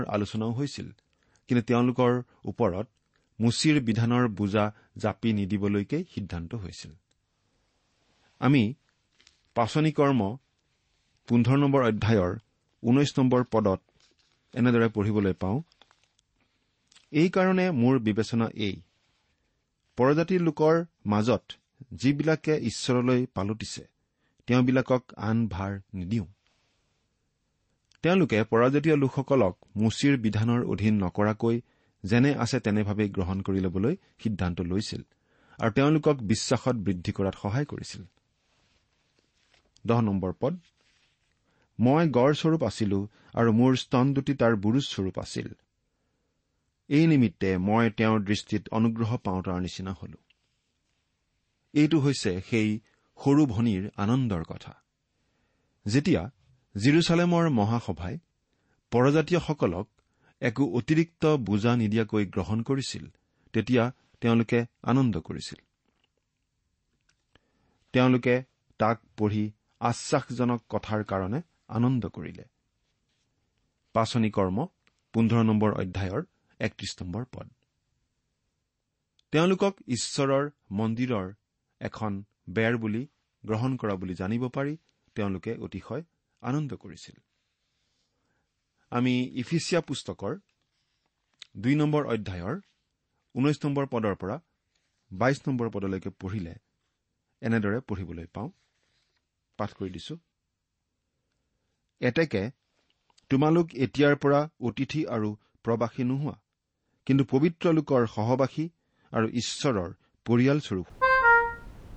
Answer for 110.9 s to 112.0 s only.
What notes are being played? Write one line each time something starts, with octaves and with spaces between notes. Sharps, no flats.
C5
A#4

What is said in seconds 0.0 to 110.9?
আলোচনাও হৈছিল কিন্তু তেওঁলোকৰ ওপৰত মুচিৰ বিধানৰ বোজা জাপি নিদিবলৈকে সিদ্ধান্ত হৈছিল। আমি পাচনি কৰ্ম পোন্ধৰ নম্বৰ অধ্যায়ৰ ঊনৈশ নম্বৰ পদত এনেদৰে পঢ়িবলৈ পাওঁ। এইকাৰণে মোৰ বিবেচনা এই। পৰজাতিৰ লোকৰ মাজত যিবিলাকে ঈশ্বৰলৈ পালোতিছে তেওঁবিলাকক আন ভাৰ নিদিওঁ। তেওঁলোকে পৰাজাতীয় লোকসকলক মুচিৰ বিধানৰ অধীন নকৰাকৈ যেনে আছে তেনেভাৱেই গ্ৰহণ কৰি ল'বলৈ সিদ্ধান্ত লৈছিল আৰু তেওঁলোকক বিশ্বাসত বৃদ্ধি কৰাত সহায় কৰিছিল। মই গড়স্বৰূপ আছিলো আৰু মোৰ স্তন দুটি তাৰ বুৰুজস্বৰূপ আছিল। এই নিমিত্তে মই তেওঁৰ দৃষ্টিত অনুগ্ৰহ পাওঁতাৰ নিচিনা হলো। এইটো হৈছে সেই সৰু ভনীৰ আনন্দৰ কথা। যেতিয়া জিৰচালেমৰ মহাসভাই পৰজাতীয়সকলক একো অতিৰিক্ত বোজা নিদিয়াকৈ গ্ৰহণ কৰিছিল তেতিয়া তেওঁলোকে আনন্দ কৰিছিল। তেওঁলোকে তাক পঢ়ি আশ্বাসজনক কথাৰ কাৰণে আনন্দ কৰিলে। পাচনি কৰ্ম পোন্ধৰ নম্বৰ অধ্যায়ৰ একত্ৰিশ নম্বৰ পদ। তেওঁলোকক ঈশ্বৰৰ মন্দিৰৰ এখন বেৰ বুলি গ্ৰহণ কৰা বুলি জানিব পাৰি তেওঁলোকে অতিশয় আনন্দ কৰিছিল। আমি ইফিচিয়া পুস্তকৰ দুই নম্বৰ অধ্যায়ৰ ঊনৈশ নম্বৰ পদৰ পৰা বাইশ নম্বৰ পদলৈকে পঢ়িলে এনেদৰে পঢ়িবলৈ পাওঁ। পাঠ কৰি দিছো। এতেকে তোমালোক এতিয়াৰ পৰা অতিথি আৰু প্ৰবাসী নোহোৱা কিন্তু পবিত্ৰ লোকৰ সহবাসী আৰু ঈশ্বৰৰ পৰিয়ালস্বৰূপ